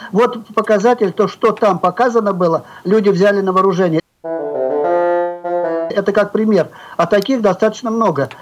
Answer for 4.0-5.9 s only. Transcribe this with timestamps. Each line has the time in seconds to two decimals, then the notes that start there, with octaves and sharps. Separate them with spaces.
4.24 E3
4.39 D3
4.54 C3
4.69 D3
4.84 F3
5.44 F3
5.63 E3